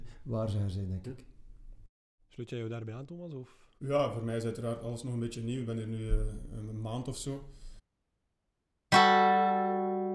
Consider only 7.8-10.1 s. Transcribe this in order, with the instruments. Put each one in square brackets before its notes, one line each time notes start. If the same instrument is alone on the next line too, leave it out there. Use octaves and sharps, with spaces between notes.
[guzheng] G3 F#4 A4